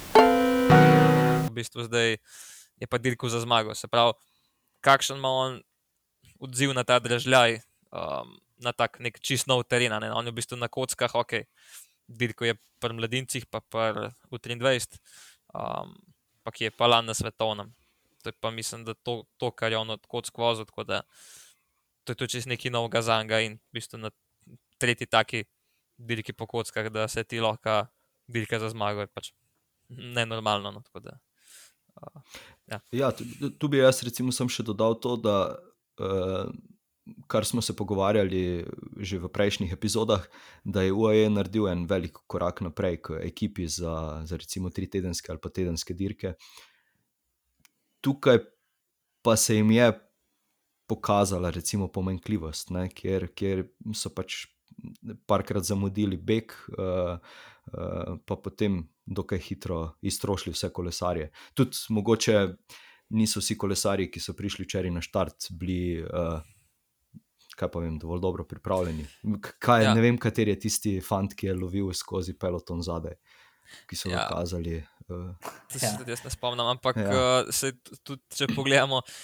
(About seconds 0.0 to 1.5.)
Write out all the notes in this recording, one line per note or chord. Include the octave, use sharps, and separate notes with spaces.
C4 A4 B4 F5
B2 D#3 F#3 A#4 F#5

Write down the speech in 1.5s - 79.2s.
v bistvu zdaj je pa dirkal za zmago. Se pravi, kakšen ima on odziv na ta držaj, um, na tak nek čist nov teren, ne, on je v bistvu na kockah, ok, dirko je pri mladincih, pa pri 23, um, pa ki je pa lan na svetovnem. To je pa mislim, da to, to kar je on od kock vozil, tako da to je to čez neki novega zanga in v bistvu na tretji taki dirki po kockah, da se ti lahko dirka za zmago, je pač nenormalno. No, da, uh, ja. ja, tu, tu bi jaz recimo sem še dodal to, da uh, kar smo se pogovarjali že v prejšnjih epizodah, da je UAE naredil en velik korak naprej k ekipi za, za recimo tri tedenske ali pa tedenske dirke. Tukaj pa se jim je pokazala, recimo, pomenkljivost, ne, kjer, kjer so pač parkrat zamudili beg, uh, uh, pa potem dokaj hitro iztrošili vse kolesarje. Tudi mogoče niso vsi kolesarji, ki so prišli včeraj na štart, bili. Uh, Kaj pa vem, dovolj dobro pripravljeni. Kaj, ja. Ne vem, kateri je tisti fant, ki je lovil skozi peloton zadaj, ki so ga ja. kazali. Uh, to se tudi jaz ne spomnim, ampak ja. uh, se, tudi, če pogledamo,